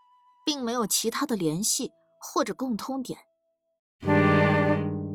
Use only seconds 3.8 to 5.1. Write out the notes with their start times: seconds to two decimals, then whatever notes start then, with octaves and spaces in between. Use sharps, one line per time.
4.05 G2 D#3 G#3 D4 G4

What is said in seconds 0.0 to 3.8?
并没有其他的联系或者共通点，